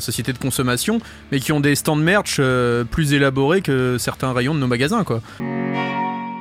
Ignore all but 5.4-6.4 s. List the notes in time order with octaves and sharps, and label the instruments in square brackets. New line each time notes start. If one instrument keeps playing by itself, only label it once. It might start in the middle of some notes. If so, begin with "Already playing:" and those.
Already playing: [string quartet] C#3 F#3 A#3 C#4
F#4 A#4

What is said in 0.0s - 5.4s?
société de consommation, mais qui ont des stands merch plus élaborés que certains rayons de nos magasins, quoi.